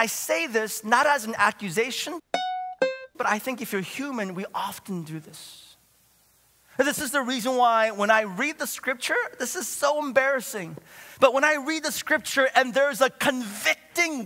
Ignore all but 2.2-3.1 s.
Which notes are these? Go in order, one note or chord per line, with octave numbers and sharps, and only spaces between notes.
F#5
C5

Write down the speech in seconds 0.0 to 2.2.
I say this not as an accusation,